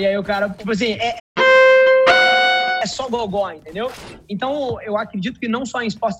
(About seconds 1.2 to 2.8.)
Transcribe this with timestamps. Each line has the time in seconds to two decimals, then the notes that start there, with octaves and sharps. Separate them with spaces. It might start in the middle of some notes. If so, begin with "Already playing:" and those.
1.36 C5
2.07 F#5